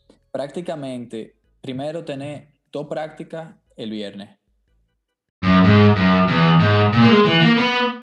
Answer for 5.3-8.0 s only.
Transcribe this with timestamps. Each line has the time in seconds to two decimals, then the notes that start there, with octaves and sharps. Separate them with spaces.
5.43 F#2
5.64 G#2
5.96 F#2
6.28 E2
6.60 G#2
6.93 A#2
7.02 A#3
7.08 G#3
7.25 E3
7.40 A#3
7.57 B3